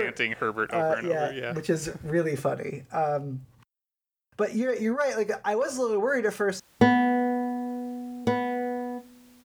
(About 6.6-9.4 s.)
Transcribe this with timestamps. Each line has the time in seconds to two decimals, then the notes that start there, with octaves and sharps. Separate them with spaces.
6.81 B3
8.27 B3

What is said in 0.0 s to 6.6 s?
chanting Herbert over Uh, and yeah, over. Yeah. which is really funny. Um, but you're you're right. Like I was a little worried at first.